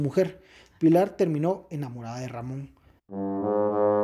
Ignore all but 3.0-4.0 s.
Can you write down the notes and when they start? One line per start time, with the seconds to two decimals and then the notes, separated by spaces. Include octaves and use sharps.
3.11 G2
3.40 G#2
3.69 G#2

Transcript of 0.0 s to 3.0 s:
mujer. Pilar terminó enamorada de Ramón.